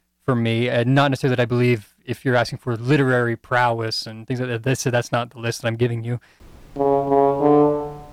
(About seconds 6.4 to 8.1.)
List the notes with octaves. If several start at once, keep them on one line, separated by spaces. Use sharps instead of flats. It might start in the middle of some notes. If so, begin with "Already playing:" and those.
C#3
C#3
D3